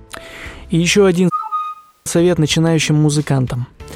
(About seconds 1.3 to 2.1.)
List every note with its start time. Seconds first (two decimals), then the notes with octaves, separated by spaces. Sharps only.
1.31 D#6
1.37 E6
1.43 A5
1.49 D#6